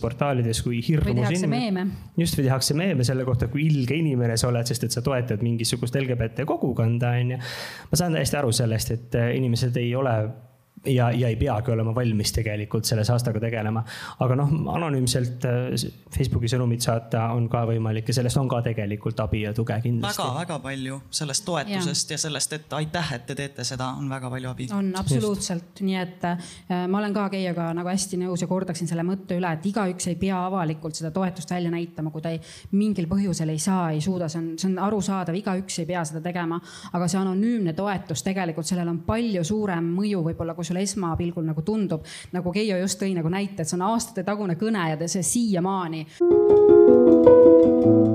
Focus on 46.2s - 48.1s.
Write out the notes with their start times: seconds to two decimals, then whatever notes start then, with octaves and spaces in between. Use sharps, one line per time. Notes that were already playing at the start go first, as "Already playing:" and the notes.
Already playing: F4
46.31 G#4
46.50 G#4
46.69 F4
46.87 B3
47.07 E4
47.26 B4
47.45 E4
47.65 B3
47.84 A2